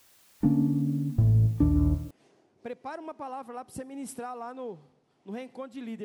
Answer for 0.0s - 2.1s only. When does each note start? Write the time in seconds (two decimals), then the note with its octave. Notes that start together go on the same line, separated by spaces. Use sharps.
0.43 D3 A#3 C#4 D4
1.18 A1 A2
1.60 A#1 D#2 D4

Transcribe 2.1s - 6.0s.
prepara uma palavra lá para você ministrar lá no, no reencontro de líder.